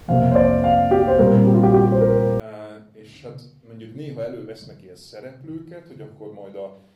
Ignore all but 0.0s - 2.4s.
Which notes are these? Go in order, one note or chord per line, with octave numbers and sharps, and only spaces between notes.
F2 C3 A#3 F5
C5
D5
F5
G4
C5
A#2 G3 C4 A#4
G4
F4
G4
G4
C5
A#4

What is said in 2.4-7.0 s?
és hát mondjuk néha elővesznek ilyen szereplőket, hogy akkor majd a